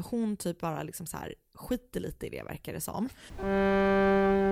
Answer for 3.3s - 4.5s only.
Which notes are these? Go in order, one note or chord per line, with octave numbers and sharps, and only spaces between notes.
G3